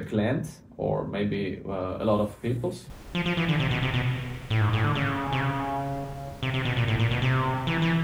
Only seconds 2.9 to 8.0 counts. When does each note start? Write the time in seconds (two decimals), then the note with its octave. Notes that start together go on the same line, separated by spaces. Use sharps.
3.15 F3
3.26 F3
3.37 E3
3.48 D3
3.60 C3
3.71 B2
3.82 C3
3.94 B2
4.50 A2
4.61 G#2
4.73 A2
4.84 D3
4.95 C#3
5.33 C3
5.41 C#3
6.43 C3
6.54 C3
6.65 B2
6.77 A#2
6.88 A2
6.99 A#2
7.11 B2
7.22 C3
7.67 E3
7.82 E3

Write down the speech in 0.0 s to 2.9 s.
a client or maybe uh, a lot of people